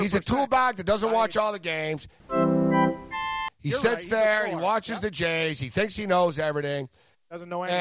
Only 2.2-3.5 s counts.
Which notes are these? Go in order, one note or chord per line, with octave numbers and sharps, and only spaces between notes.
E3 G3 C4 C5 E5
G5 B5
A5 C6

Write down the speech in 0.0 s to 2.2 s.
He's a tool bag that doesn't watch all the games.